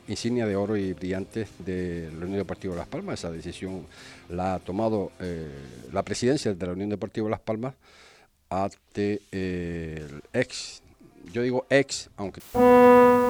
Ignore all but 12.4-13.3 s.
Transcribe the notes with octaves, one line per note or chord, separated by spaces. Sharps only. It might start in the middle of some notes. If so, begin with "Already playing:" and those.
B3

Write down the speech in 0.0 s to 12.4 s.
insignia de oro y brillantes de la Unión Deportiva Las Palmas. Esa decisión la ha tomado eh, la presidencia de la Unión Deportiva Las Palmas ante eh, el ex, yo digo ex, aunque